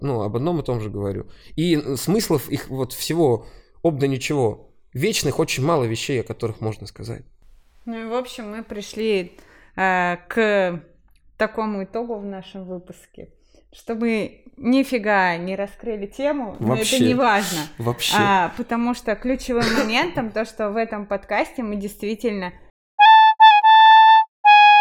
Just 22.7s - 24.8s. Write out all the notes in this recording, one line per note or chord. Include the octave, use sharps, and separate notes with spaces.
G#5
A5
A5
G#5
A5
G#5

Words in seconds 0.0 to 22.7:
Ну, об одном и том же говорю. И смыслов их вот всего об да ничего. Вечных очень мало вещей, о которых можно сказать. Ну и, в общем, мы пришли к такому итогу в нашем выпуске, чтобы нифига не раскрыли тему, Вообще. но это не важно. Вообще. А, потому что ключевым моментом то, что в этом подкасте мы действительно